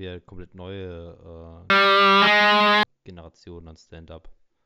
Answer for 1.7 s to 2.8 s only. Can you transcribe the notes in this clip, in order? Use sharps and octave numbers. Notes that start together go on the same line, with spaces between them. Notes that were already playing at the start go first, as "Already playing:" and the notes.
Already playing: G3
G#3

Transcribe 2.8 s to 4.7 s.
äh, Generationen an Stand-up.